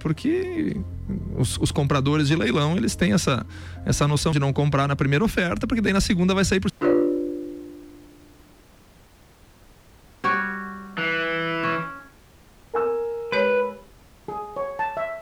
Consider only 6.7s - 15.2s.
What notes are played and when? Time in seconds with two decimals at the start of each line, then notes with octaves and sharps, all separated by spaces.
6.81 D4 F4 G4 B4 C#5 D5
10.24 G3 F#4 C#5
10.98 E3
11.63 C#4
12.74 A#4 G#5 E6
13.32 G#3 G4 B4 C#5
14.28 G#4
14.56 C#5
14.79 A5
14.97 E5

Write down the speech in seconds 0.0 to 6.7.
Porque os, os, compradores de leilão, eles têm essa, essa noção de não comprar na primeira oferta, porque daí na segunda vai sair por